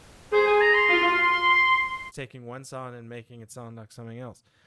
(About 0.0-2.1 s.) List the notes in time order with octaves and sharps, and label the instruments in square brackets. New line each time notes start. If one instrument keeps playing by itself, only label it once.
[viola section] G#4 [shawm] C5
[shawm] G#5
A#5
C6
[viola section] F4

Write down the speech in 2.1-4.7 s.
taking one sound and making it sound like something else.